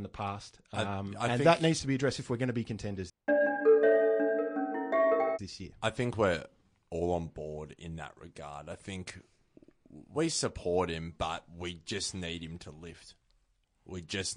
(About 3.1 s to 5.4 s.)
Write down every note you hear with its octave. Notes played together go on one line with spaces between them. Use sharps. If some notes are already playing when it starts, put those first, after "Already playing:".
D4 D5
D4
A4
C#5 E5
D4
D4
A#4
C#4
E4
G4 E5
A#4
G5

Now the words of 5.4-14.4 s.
this year. I think we're all on board in that regard. I think we support him, but we just need him to lift. We just